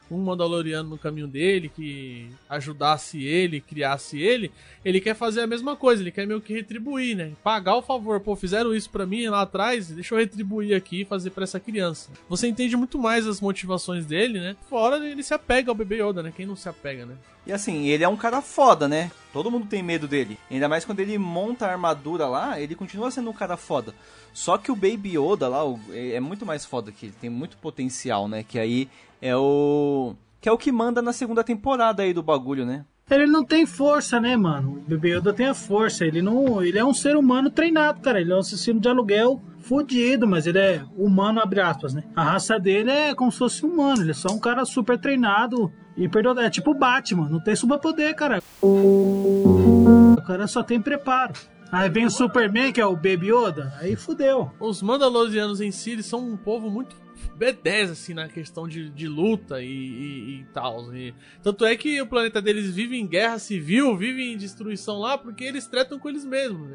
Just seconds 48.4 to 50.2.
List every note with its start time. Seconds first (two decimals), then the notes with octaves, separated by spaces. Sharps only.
48.63 G3
48.83 G3
49.03 G3
49.24 G3
49.45 F#2
49.65 A#3
49.86 A#3